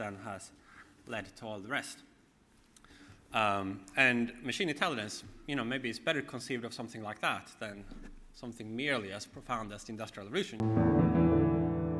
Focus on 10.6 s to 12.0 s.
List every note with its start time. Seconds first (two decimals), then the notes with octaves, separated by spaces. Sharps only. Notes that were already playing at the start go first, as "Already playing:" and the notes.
Already playing: A2
10.77 E2
10.88 D3
10.99 E3
11.15 E3
11.31 D3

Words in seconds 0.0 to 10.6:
then has led to all the rest. Um, and machine intelligence, you know, maybe it's better conceived of something like that than something merely as profound as the Industrial Revolution.